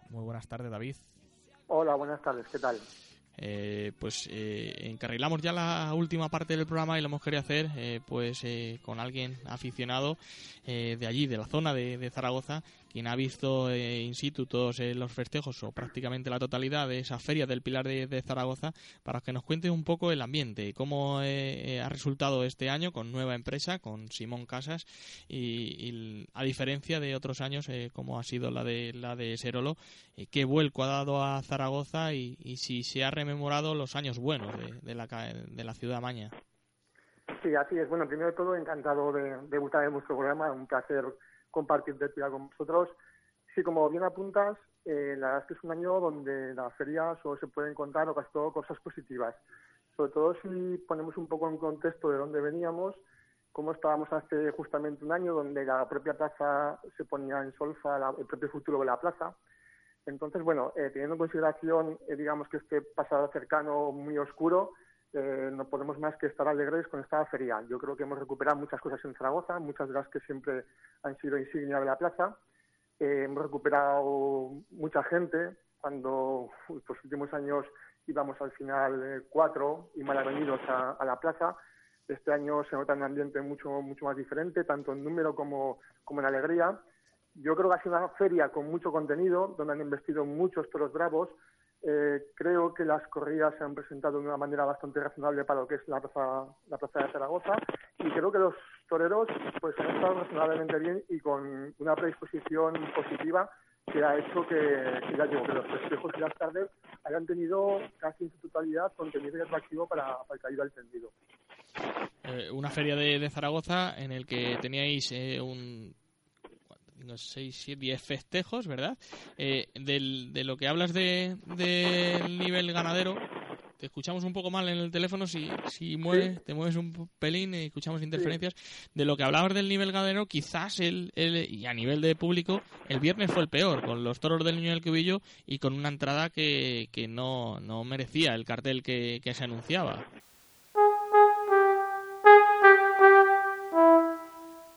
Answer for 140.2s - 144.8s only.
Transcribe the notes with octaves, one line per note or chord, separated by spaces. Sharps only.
G#4
G#4
G4
G#4
G4
G4
E4